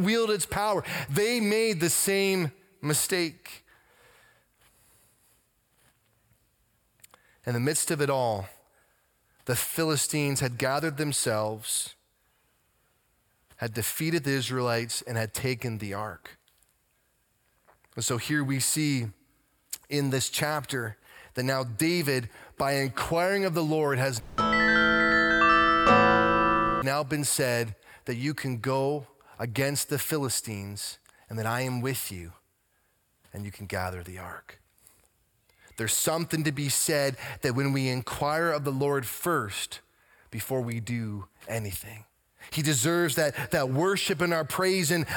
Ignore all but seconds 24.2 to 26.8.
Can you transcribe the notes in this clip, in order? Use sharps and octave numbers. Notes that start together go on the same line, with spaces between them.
E3 A3 E4 E6
B6
A6
G6
F6
B6
A6
G6
D6
E6
E6
A2 E3 B3 F4 D6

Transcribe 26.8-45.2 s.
now been said that you can go against the Philistines and that I am with you and you can gather the ark. There's something to be said that when we inquire of the Lord first before we do anything, He deserves that, that worship and our praise. And